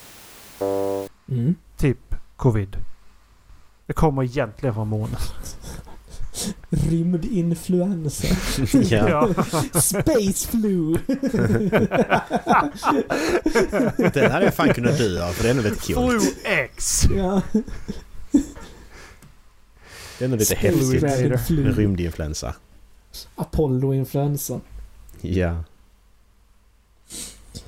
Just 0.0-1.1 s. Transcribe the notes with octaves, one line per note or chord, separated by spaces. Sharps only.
G2